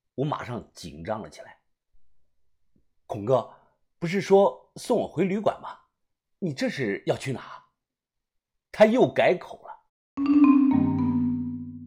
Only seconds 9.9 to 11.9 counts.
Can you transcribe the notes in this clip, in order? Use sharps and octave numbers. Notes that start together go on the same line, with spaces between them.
C#4
D4
C#4
C4
G2 D#3 G3 A#3
B3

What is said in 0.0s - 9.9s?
我马上紧张了起来。孔哥，不是说送我回旅馆吗？你这是要去哪？他又改口了，